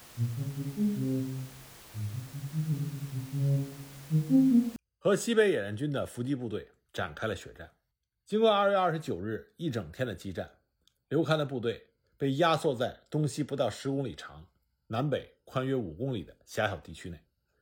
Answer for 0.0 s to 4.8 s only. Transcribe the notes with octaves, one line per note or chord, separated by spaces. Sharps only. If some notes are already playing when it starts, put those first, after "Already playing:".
A#2
C#3
C#3
G#3
C3
G#2
C3
C#3
D#3
D#3
C#3
C#3
C3
C#3
D#3
C4
A#3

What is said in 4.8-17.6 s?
和西北野战军的伏击部队展开了血战，经过二月二十九日一整天的激战，刘戡的部队。被压缩在东西不到十公里长、南北宽约五公里的狭小地区内，